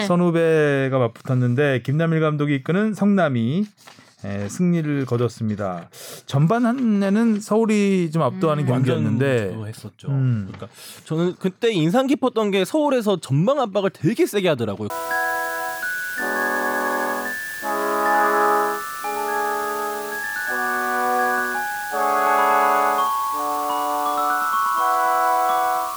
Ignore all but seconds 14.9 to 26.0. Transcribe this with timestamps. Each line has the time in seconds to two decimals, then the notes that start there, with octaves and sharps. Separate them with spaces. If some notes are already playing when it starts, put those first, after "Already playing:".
Already playing: E4 B4 F#5
15.11 G#6
15.83 F#6
16.18 G#3 B3 D4 F#4 C#5 A6
16.36 G#6
17.25 A6
17.61 G#3 C#4 E4 G#4
18.06 A6
18.15 F#6
18.24 D6
18.33 E6
19.04 A3 D4 G#4 G#5
19.17 A5
19.28 G#6
20.12 G#6
20.24 A6
20.36 F#6
20.48 B3 F#4 B4 D5 F#5 G#6
21.19 G#6
21.38 F#6
21.55 G#5
21.91 A3 D4 G#4 C#5 F#5
22.27 A5
22.38 B5
22.50 A5
22.63 B5
22.98 C#6
23.34 D4 A4 D5 F#5
23.70 B5
24.06 D6
24.18 E6
24.30 F#6
24.41 E6
24.53 C#6
24.66 B5
24.77 E4 B4 F#5 C#6
25.49 D6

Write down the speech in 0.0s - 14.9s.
선후배가 맞붙었는데 김남일 감독이 이끄는 성남이 에, 승리를 거뒀습니다. 전반 한에는 서울이 좀 압도하는 음. 경기였는데 했었죠. 음. 그러니까 저는 그때 인상 깊었던 게 서울에서 전방 압박을 되게 세게 하더라고요.